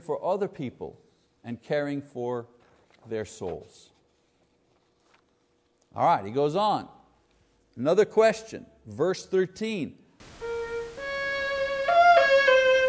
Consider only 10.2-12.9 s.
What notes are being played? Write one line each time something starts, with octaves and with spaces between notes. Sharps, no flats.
A#4
C#5
F5
C#5
C5